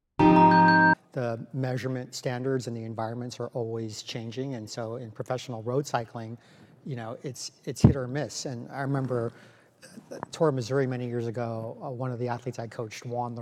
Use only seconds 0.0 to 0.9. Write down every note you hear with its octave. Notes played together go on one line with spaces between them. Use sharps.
G#2 F3 C4 D#4 G4 A#5
A#5
G6
G6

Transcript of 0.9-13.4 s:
the measurement standards and the environments are always changing. And so in professional road cycling, you know, it's, it's hit or miss. And I remember Tour of Missouri many years ago, uh, one of the athletes I coached won the